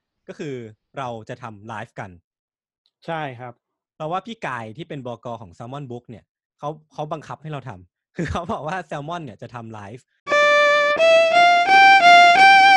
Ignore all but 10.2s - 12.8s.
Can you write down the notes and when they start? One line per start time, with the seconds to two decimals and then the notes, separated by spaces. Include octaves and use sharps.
10.28 D5
10.98 E5
11.33 F5
11.68 G5
12.02 F5
12.37 G5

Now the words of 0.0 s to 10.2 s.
ก็คือเราจะทำไลฟ์กันใช่ครับ เพราะว่าพี่กายที่เป็นบกของ Salmon Book เนี่ย เขาเขาบังคับให้เราทำคือเขาบอกว่า Salmon เนี่ยจะทำไลฟ์